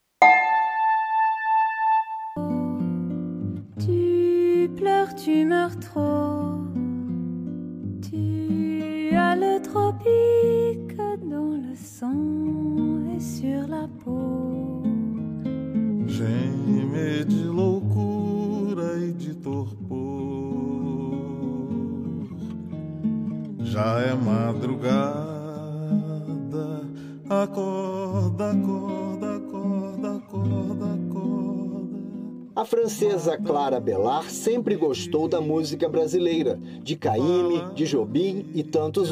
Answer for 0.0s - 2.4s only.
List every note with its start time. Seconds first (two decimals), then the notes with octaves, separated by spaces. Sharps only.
0.22 F#5 A5